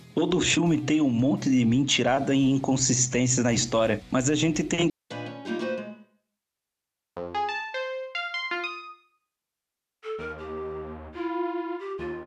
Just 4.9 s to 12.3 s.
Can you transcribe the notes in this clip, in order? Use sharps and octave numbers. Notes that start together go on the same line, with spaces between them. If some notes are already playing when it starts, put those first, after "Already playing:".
A#2 D#3 D4 B4 F5 G#5
C#4
G3 A#3 D#4 F4 G4
A#3 D#4 F#4 G4 B4 C5
G#3
F2
G#4
A5
C5
F5
C6
F4
D#6
A4
D#2 A#4
G4
E4 F4
G4
D#2 F4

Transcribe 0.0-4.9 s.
Todo filme tem um monte de mentirada e inconsistência na história, mas a gente tem